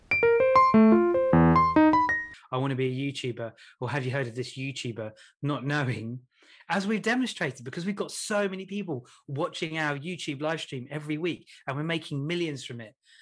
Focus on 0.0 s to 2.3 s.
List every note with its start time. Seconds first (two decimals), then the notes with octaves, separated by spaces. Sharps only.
0.11 D7
0.23 A#4
0.40 C5
0.56 C6
0.74 A3
0.92 F4
1.14 C5
1.33 E2
1.56 C6
1.76 D#4
1.93 B5
2.09 A#6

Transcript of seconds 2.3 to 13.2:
I want to be a YouTuber, or have you heard of this YouTuber? Not knowing, as we've demonstrated, because we've got so many people watching our YouTube live stream every week, and we're making millions from it.